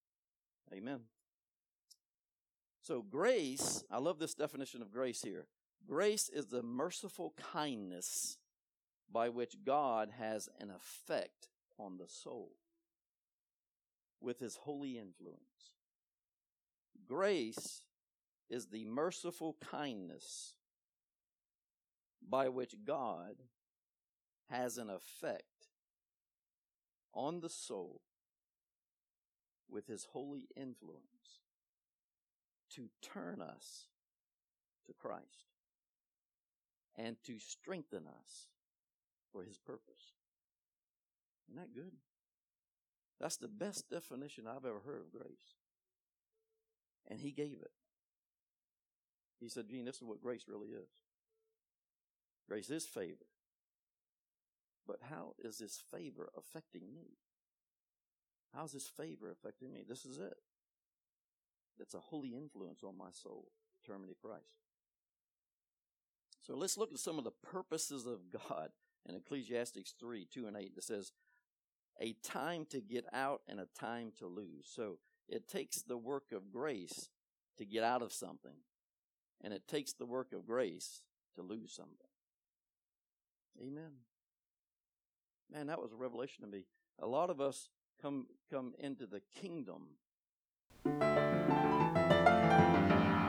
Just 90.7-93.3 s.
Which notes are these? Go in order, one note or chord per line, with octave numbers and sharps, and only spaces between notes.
D3
D2 E5
D2 D5
F3
D3 A5
G5
D2
B5
E3 A5
F2 E5
F2 D5
A3 F5
E3
G5
F2
G2
A1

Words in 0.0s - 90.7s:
Amen. So, grace, I love this definition of grace here. Grace is the merciful kindness by which God has an effect on the soul with his holy influence. Grace is the merciful kindness by which God has an effect on the soul with his holy influence to turn us to Christ and to strengthen us for his purpose. Isn't that good? That's the best definition I've ever heard of grace. And he gave it. He said, Gene, this is what grace really is. Grace is favor. But how is this favor affecting me? How's this favor affecting me? This is it. It's a holy influence on my soul, determining Christ. So let's look at some of the purposes of God in Ecclesiastes 3 2 and 8. It says, a time to get out and a time to lose. So it takes the work of grace to get out of something, and it takes the work of grace to lose something. Amen. Man, that was a revelation to me. A lot of us come come into the kingdom